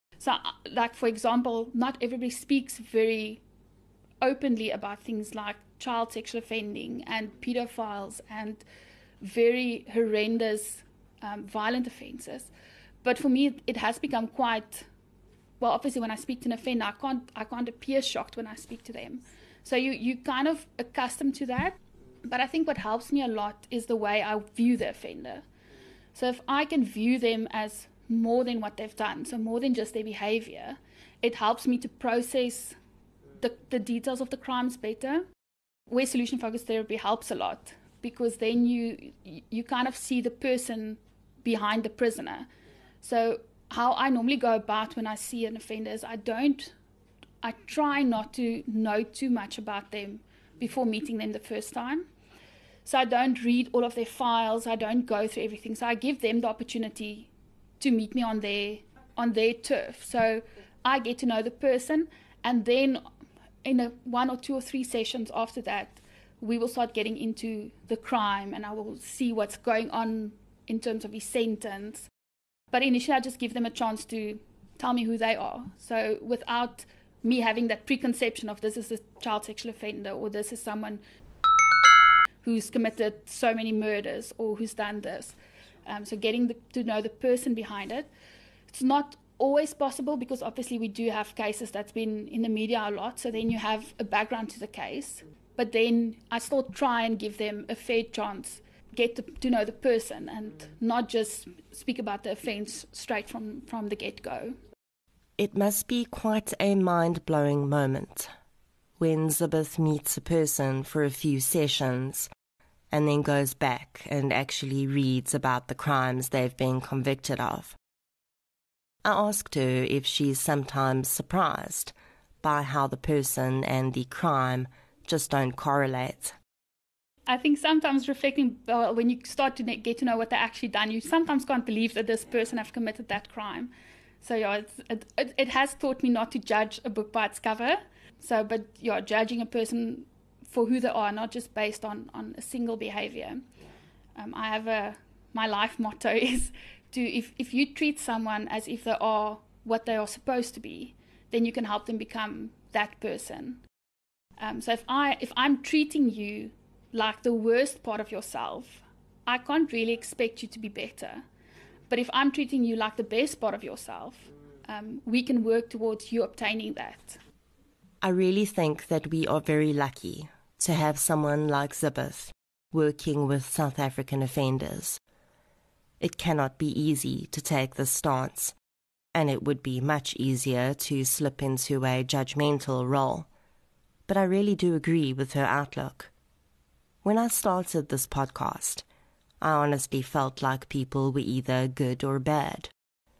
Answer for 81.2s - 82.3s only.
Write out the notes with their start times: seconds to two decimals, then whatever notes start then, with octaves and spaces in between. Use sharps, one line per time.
81.44 E6
81.59 C#7
81.72 F#6
81.84 E6 F6 G#6 C7 F#7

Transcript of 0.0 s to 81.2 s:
So, uh, like for example, not everybody speaks very openly about things like child sexual offending and pedophiles and very horrendous um, violent offences. But for me, it has become quite well. Obviously, when I speak to an offender, I can't I can't appear shocked when I speak to them. So you you kind of accustomed to that. But I think what helps me a lot is the way I view the offender. So if I can view them as more than what they've done, so more than just their behavior, it helps me to process the, the details of the crimes better. Where solution focused therapy helps a lot because then you you kind of see the person behind the prisoner. So how I normally go about when I see an offender is I don't I try not to know too much about them before meeting them the first time. So I don't read all of their files, I don't go through everything. So I give them the opportunity to meet me on their on their turf. So I get to know the person and then in a one or two or three sessions after that we will start getting into the crime and I will see what's going on in terms of his sentence. But initially, I just give them a chance to tell me who they are. So without me having that preconception of this is a child sexual offender or this is someone